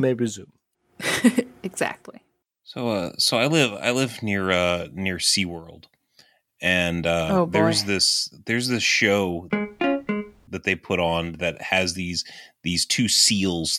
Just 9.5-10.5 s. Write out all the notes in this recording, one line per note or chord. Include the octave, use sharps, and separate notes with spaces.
G#3
C#4 F4
G#3